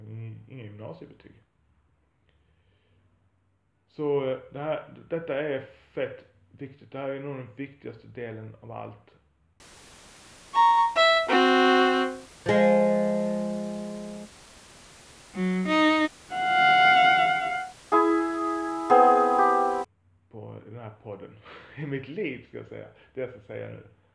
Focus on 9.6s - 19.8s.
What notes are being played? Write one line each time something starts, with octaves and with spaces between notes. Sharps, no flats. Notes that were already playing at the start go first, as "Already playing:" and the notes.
A#5 C#6
E5
C4 F#4
F3 G#3
F#3
D#4
F5 F#5
E4 G#4
B3 C4 G#4
G4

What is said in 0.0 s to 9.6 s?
inga gymnasiebetyg. Så eh, det här, detta är fett viktigt. Det här är nog den viktigaste delen av allt